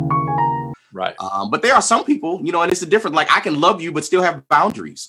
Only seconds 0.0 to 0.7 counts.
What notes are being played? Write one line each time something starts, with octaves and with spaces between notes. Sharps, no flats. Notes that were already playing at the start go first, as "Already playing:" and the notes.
Already playing: D#2 C#3 E3
C#6
G#5
A#5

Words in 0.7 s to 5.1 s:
Right. Um, but there are some people, you know, and it's a different, like I can love you, but still have boundaries.